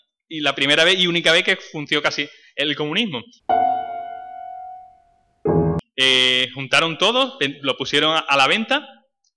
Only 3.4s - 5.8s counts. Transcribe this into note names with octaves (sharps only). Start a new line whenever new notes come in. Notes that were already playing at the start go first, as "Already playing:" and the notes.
F5 F#5
G#1 E2 G#4